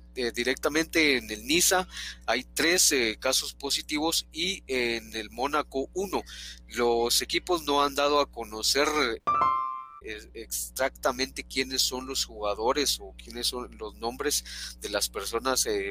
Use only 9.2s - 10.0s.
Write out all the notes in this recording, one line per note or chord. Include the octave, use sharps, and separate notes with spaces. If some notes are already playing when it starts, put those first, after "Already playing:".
D6
E6
C6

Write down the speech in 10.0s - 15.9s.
exactamente quiénes son los jugadores o quiénes son los nombres de las personas